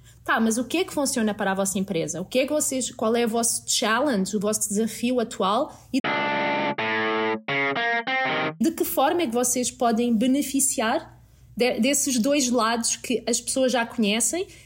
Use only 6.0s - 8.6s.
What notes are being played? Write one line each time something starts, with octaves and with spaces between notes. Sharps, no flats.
C#2 D4
A2
C#3
A#3
C4
C3 D#3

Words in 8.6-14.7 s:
de que forma é que vocês podem beneficiar de, desses dois lados que as pessoas já conhecem